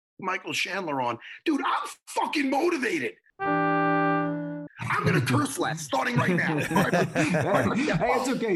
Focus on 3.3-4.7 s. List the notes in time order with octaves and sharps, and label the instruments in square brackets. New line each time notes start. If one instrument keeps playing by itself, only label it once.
[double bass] E3 D4 [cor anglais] G4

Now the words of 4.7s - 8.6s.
I'm going to curse less starting right now. hey, it's okay.